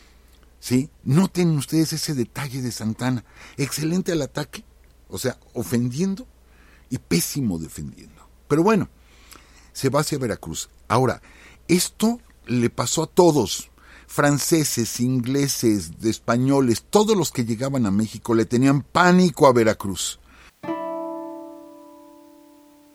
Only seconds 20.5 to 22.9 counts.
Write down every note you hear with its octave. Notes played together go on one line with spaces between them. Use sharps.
D4 E4